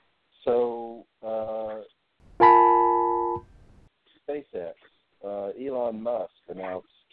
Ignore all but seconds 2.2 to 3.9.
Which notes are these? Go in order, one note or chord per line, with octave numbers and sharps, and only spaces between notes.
F4 A#4 G#5 A5 B5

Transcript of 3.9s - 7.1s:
SpaceX, uh, Elon Musk announced